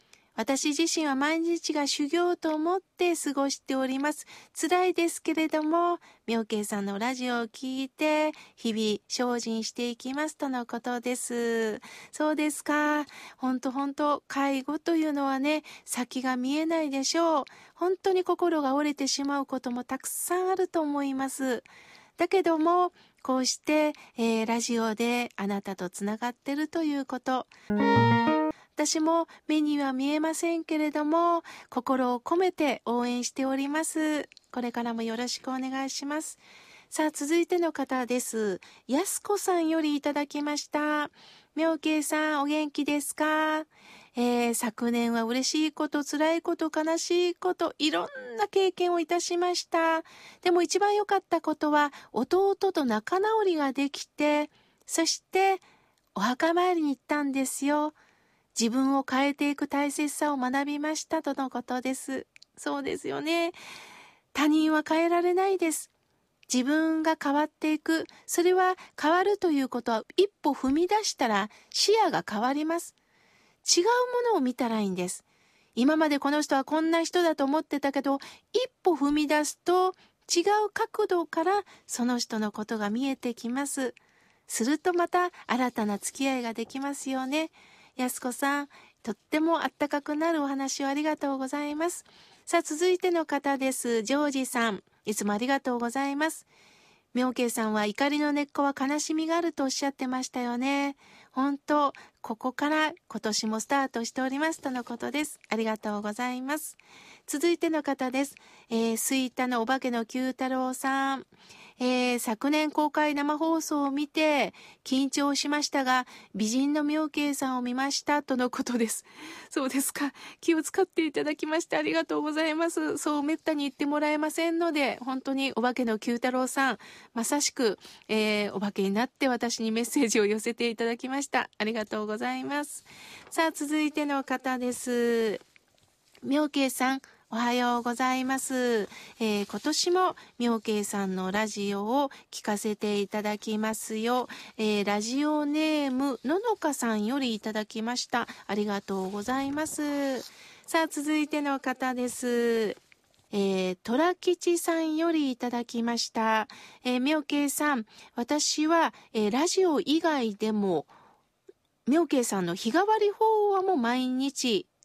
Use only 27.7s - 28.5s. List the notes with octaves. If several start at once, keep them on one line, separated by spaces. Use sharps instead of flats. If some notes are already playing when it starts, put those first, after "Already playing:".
Already playing: G#3
C#4 A#4
A#2
A#3
D#4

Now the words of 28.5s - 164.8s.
私も目には見えませんけれども、心を込めて応援しております。これからもよろしくお願いします。さあ、続いての方です。やすこさんよりいただきました。妙慶さん、お元気ですか？えー、昨年は嬉しいこと、辛いこと、悲しいこと、いろんな経験をいたしました。でも一番良かったことは、弟と仲直りができて、そして、お墓参りに行ったんですよ。自分を変えていく大切さを学びましたとのことです。そうですよね。他人は変えられないです。自分が変わっていく。それは変わるということは一歩踏み出したら視野が変わります。違うものを見たらいいんです。今までこの人はこんな人だと思ってたけど、一歩踏み出すと違う角度からその人のことが見えてきます。するとまた新たな付き合いができますよね。安子さん、とってもあったかくなるお話をありがとうございます。さあ、続いての方です。ジョージさん。いつもありがとうございます。妙慶さんは怒りの根っこは悲しみがあるとおっしゃってましたよね。本当、ここから今年もスタートしておりますとのことです。ありがとうございます。続いての方です。えー、スイタのお化けの九太郎さん。えー、昨年公開生放送を見て緊張しましたが、美人の妙慶さんを見ましたとのことです。そうですか。気を使っていただきましてありがとうございます。そうめったに言ってもらえませんので、本当にお化けの九太郎さん、まさしく、えー、お化けになって私にメッセージを寄せていただきました。ありがとうございます。ございますさあ、続いての方です。妙慶さん、おはようございます。えー、今年も妙慶さんのラジオを聞かせていただきますよ。えー、ラジオネームののかさんよりいただきました。ありがとうございます。さあ、続いての方です。えー、虎吉さんよりいただきました。えー、妙慶さん、私は、えー、ラジオ以外でも、妙慶さんの日替わり法話も毎日